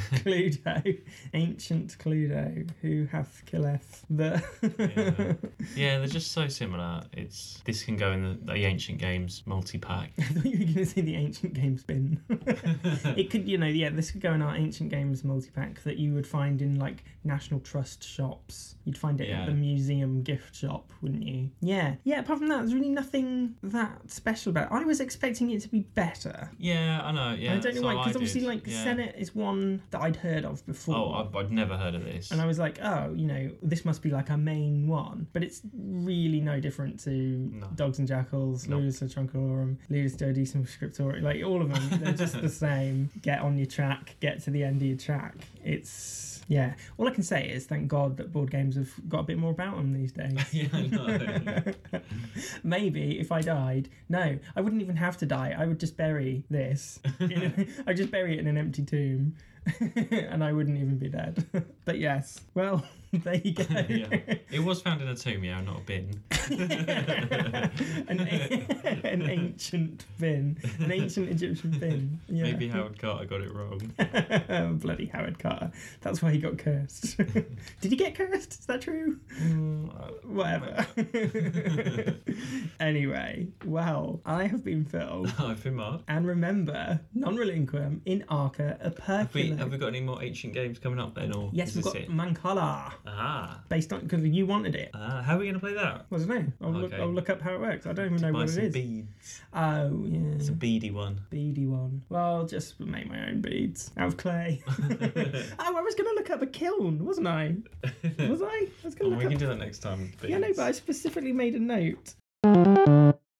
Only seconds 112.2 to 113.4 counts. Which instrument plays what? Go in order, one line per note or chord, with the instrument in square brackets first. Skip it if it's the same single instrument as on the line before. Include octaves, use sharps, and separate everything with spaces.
[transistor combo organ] G#3
F3
G3
G4
D3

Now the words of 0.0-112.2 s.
Cluedo, ancient Cluedo, who hath killeth the. yeah. yeah, they're just so similar. It's this can go in the, the ancient games multi pack. I thought you were going to say the ancient games bin. it could, you know, yeah, this could go in our ancient games multi-pack that you would find in like National Trust shops. You'd find it Yeah. at the museum gift shop, wouldn't you? Yeah, yeah. Apart from that, there's really nothing that special about it. I was expecting it to be better. Yeah, I know. Yeah, I don't know so why, because obviously, did. like yeah. Senet is one that I'd heard of before. Oh, I've, I'd never heard of this. and I was like, oh, you know, this must be like a main one. But it's really no different to No. Dogs and Jackals, Nope. Ludus Latrunculorum, Ludus Duodecim Scriptorum. Like, all of them, they're just the same. Get on your track, get to the end of your track. It's, yeah. All I can say is thank God that board games have got a bit more about them these days. yeah, I know. Maybe if I died, no, I wouldn't even have to die. I would just bury this. I'd just bury it in an empty tomb, and I wouldn't even be dead. but yes, well, there you go. yeah. It was found in a tomb, yeah, not a bin. an, an ancient bin, an ancient Egyptian bin. Yeah. Maybe Howard Carter got it wrong. Bloody Howard Carter. That's why he got cursed. Did he get cursed? Is that true? Mm, Whatever. anyway, well, I have been Phil. I've been Mark. And remember, non relinquum in Arca a we, Have we got any more ancient games coming up then, or yes, we've got it? Mancala, Ah, based on because you wanted it. ah, how are we going to play that? I don't know. I'll, look, I'll look up how it works. I don't even know what it is. beads. Oh, yeah. It's a beady one. beady one. Well, I'll just make my own beads out of clay. oh, I was going to look up a kiln, wasn't I? Was I? I was going Oh, to we look can up. do that next time. Yeah, no, beads. but I specifically made a note.